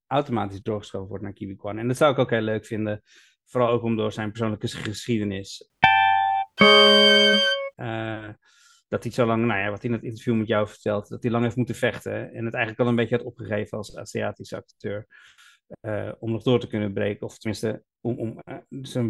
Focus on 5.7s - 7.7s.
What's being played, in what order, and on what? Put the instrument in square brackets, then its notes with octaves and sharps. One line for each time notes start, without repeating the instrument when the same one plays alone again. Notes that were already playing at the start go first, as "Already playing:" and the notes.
[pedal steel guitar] G5 A5
[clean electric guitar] G#3 [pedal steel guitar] C#5 [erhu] G6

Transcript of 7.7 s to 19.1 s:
Uh, dat hij zo lang, nou ja, wat in het interview met jou vertelt, dat hij lang heeft moeten vechten. En het eigenlijk al een beetje had opgegeven als Aziatische acteur. Uh, om nog door te kunnen breken. Of tenminste, om, om uh, zijn